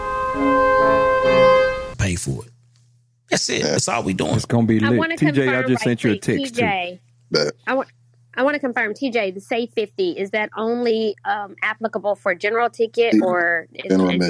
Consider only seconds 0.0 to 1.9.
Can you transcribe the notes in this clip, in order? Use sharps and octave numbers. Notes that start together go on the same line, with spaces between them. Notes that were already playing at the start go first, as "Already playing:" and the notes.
Already playing: G#4 C5
C#3 G#3 G#4 C5
C#3 E3 A3
C3 F#3 A3 G#4 C5